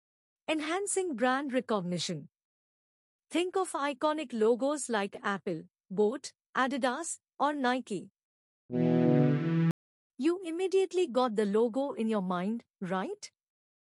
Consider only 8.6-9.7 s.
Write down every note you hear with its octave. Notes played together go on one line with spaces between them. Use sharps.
B2 E3
D3
E3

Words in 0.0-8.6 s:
Enhancing brand recognition. Think of iconic logos like Apple, Boat, Adidas, or Nike.